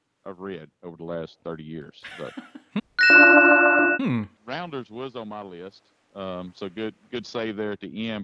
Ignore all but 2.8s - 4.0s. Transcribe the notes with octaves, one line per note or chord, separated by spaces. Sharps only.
F#6 A#6 E7
D4 F4